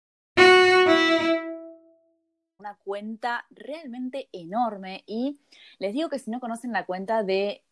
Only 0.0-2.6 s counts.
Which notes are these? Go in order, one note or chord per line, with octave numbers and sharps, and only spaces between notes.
F#4
E4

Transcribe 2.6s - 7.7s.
una cuenta realmente enorme. Y les digo que si no conocen la cuenta de